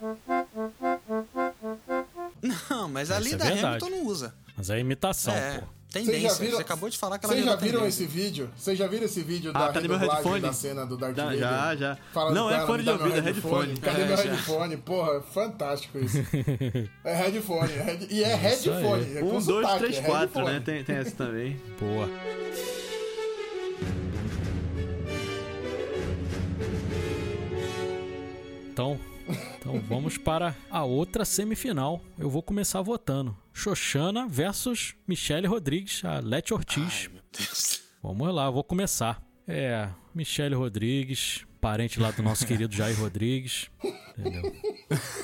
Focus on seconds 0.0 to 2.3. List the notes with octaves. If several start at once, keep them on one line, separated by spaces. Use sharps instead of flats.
A3
C4 F4 C5 F5
A3
C4 F4 C5 F5
A3
C4 F4 C5 F5
A3
C4 F4 C5 F5
F4